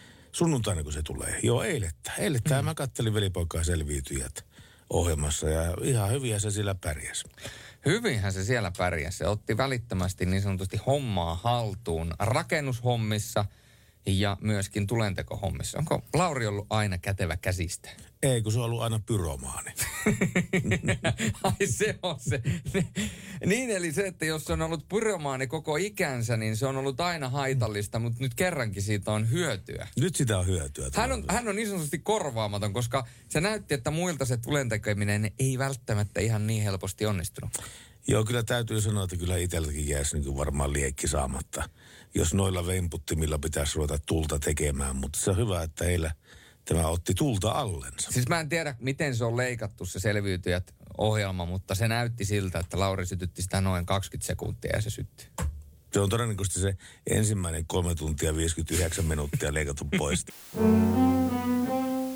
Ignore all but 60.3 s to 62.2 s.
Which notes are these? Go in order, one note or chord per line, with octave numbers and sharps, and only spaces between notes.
F#2 A3
C4
B3
C4